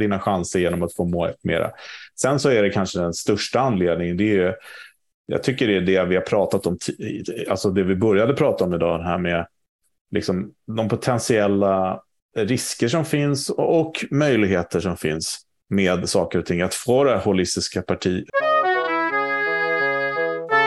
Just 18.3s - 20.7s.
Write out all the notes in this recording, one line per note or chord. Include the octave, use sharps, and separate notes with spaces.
C#5
C#3 D#5
F#4
E3
F#4
E4
C#3 G#4
E3
C#3
E3
C#3 A4